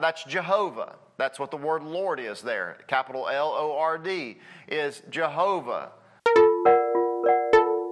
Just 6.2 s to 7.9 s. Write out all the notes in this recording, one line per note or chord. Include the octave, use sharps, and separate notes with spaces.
A#4
F4 A4
A#4 D5 F#5
F4
A#4 D5 F#5
F4 A4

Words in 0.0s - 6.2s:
That's Jehovah. That's what the word Lord is there. Capital L O R D is Jehovah.